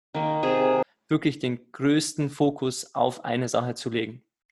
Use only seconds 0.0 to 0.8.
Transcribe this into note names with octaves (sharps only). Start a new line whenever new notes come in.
D#3 A#3
C3 G#4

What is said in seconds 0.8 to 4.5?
wirklich den größten Fokus auf eine Sache zu legen.